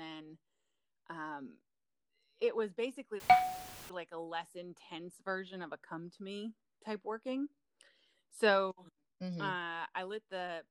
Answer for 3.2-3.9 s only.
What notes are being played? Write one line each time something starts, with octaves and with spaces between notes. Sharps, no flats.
F#5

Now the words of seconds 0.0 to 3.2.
then um, it was basically